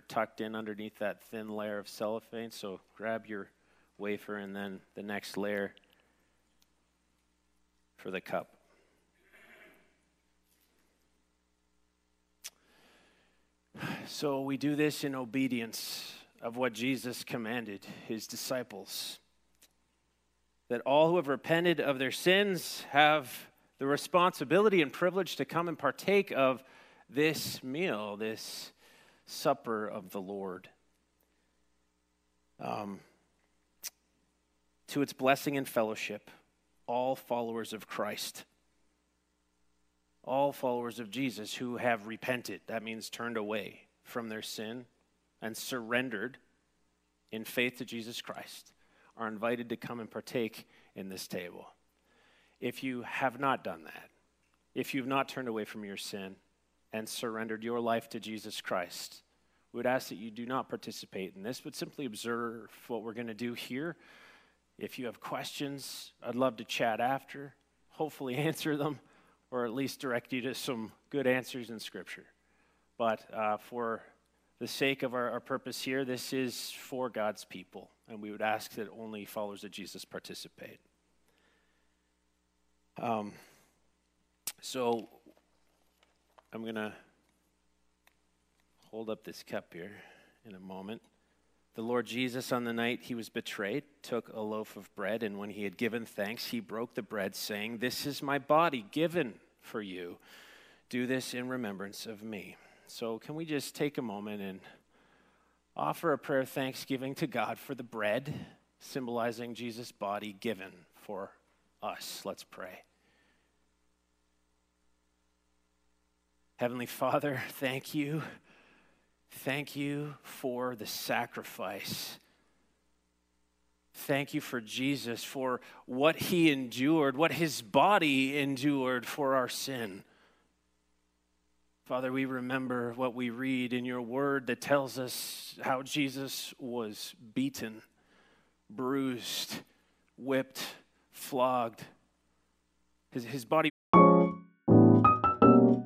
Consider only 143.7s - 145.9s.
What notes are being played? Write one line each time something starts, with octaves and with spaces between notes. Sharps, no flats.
F3 G#3 C#4 C#6
A2 E3 G3 B3 D4
D#6
E6
B2 G3 A#3 C#4 E6